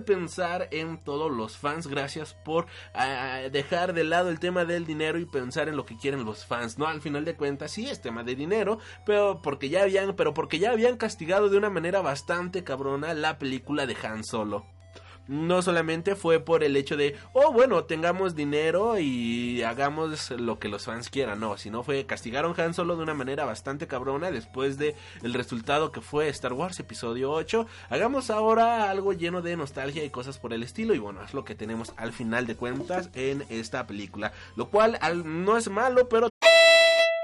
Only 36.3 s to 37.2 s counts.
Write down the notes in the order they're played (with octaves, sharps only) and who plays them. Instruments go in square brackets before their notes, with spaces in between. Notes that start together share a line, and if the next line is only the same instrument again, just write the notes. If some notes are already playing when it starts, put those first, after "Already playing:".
[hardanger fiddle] E5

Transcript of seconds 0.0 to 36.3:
pensar en todos los fans, gracias por ah, dejar de lado el tema del dinero y pensar en lo que quieren los fans, ¿no? Al final de cuentas sí es tema de dinero, pero porque ya habían, pero porque ya habían castigado de una manera bastante cabrona la película de Han Solo no solamente fue por el hecho de, oh bueno, tengamos dinero y hagamos lo que los fans quieran, no, sino fue castigaron Han Solo de una manera bastante cabrona después de el resultado que fue Star Wars episodio 8. Hagamos ahora algo lleno de nostalgia y cosas por el estilo y bueno, es lo que tenemos al final de cuentas en esta película, lo cual no es malo, pero